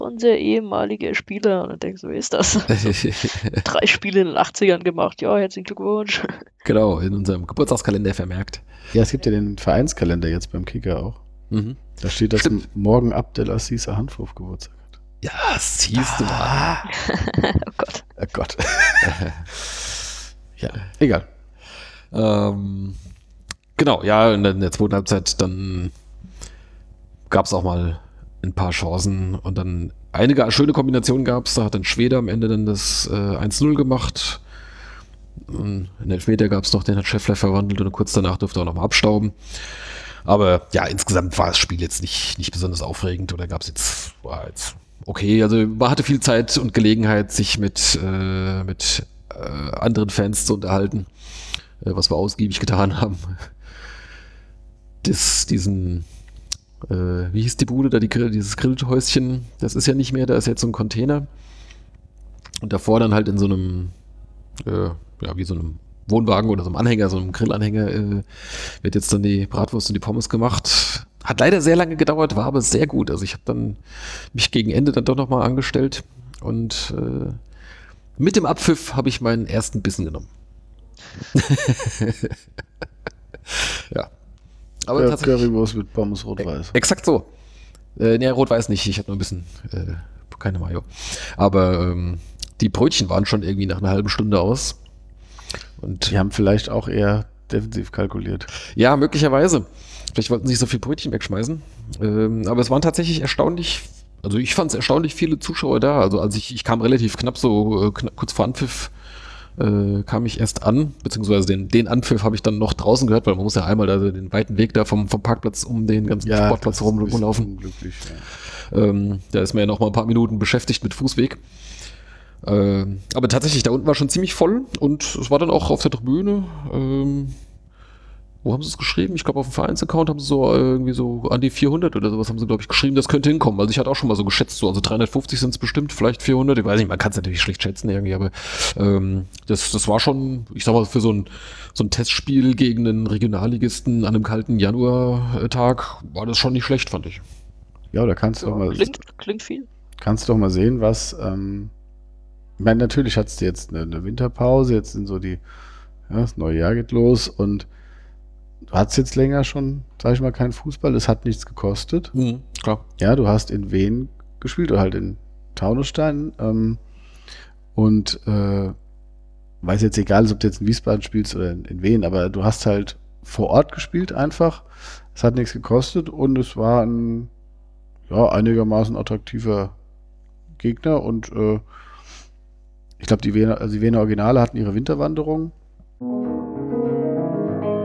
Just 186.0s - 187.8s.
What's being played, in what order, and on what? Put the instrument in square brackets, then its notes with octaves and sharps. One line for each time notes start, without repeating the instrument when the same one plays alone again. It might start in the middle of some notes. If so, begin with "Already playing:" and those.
Already playing: [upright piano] B2 [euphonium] B3
[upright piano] G#3
D#2
D#2
C#3
[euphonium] A#3 [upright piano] B3
[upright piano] C#3
D#4
E3
[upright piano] D#3 [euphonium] G#3
[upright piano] G#1
G#3